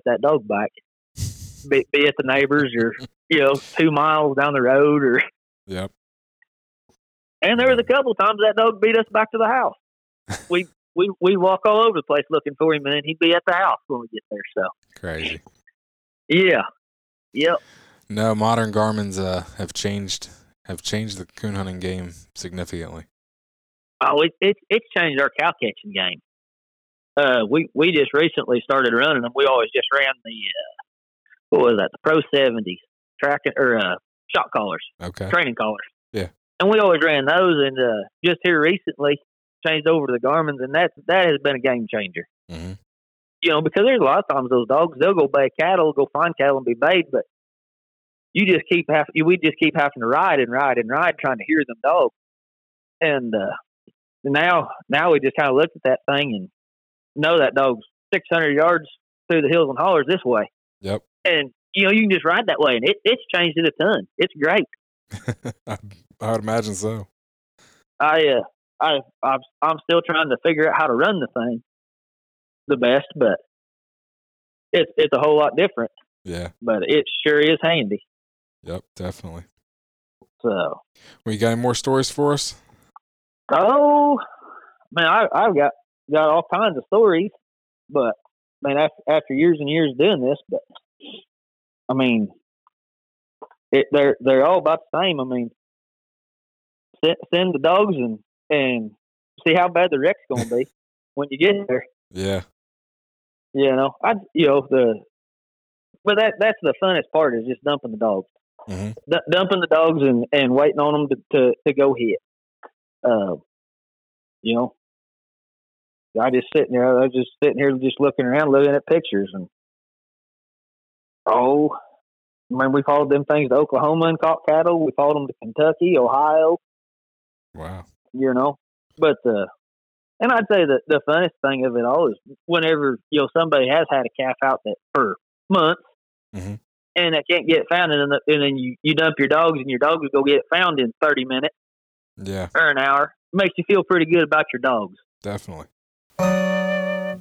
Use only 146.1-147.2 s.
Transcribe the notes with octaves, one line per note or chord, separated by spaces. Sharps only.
F#3 D5 D#6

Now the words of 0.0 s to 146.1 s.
that dog back. Be, be it the neighbors or you know two miles down the road or Yep. And there was a couple times that dog beat us back to the house. We we we walk all over the place looking for him, and then he'd be at the house when we get there. So Crazy. yeah, yep, No, modern Garmin's uh, have changed have changed the coon hunting game significantly. Oh, it, it it's changed our cow catching game. Uh, we we just recently started running them. We always just ran the uh, what was that? The Pro seventies tracking or uh, shot collars, Okay. training collars. Yeah. and we always ran those. And uh, just here recently, changed over to the Garmin's, and that's that has been a game changer. hmm you know, because there's a lot of times those dogs they'll go bay cattle, go find cattle and be bayed, but you just keep having we just keep having to ride and ride and ride trying to hear them dogs. And uh now now we just kind of looked at that thing and know that dog's 600 yards through the hills and hollers this way, Yep. and you know you can just ride that way, and it it's changed it a ton. It's great. I, I would imagine so. I uh I I'm, I'm still trying to figure out how to run the thing the best, but it's it's a whole lot different. Yeah. but it sure is handy. Yep. Definitely. So, Well, you got any more stories for us? Oh man, I, I've got got all kinds of stories, but man, after, after years and years doing this, but I mean, it, they're they're all about the same. I mean, send, send the dogs and and see how bad the wreck's going to be when you get there. Yeah. You know, I you know the, but that that's the funnest part is just dumping the dogs. hmm d- dumping the dogs and, and waiting on them to, to, to go hit. Uh, you know, I just sitting there. I was just sitting here, just looking around, looking at pictures, and oh, I mean, we followed them things to Oklahoma and caught cattle. We followed them to Kentucky, Ohio. Wow. You know, but uh, and I'd say that the funnest thing of it all is whenever you know somebody has had a calf out that for months Mhm. and they can't get found, and then, and then you, you dump your dogs, and your dogs go get found in thirty minutes Yeah. or an hour. Makes you feel pretty good about your dogs, Definitely.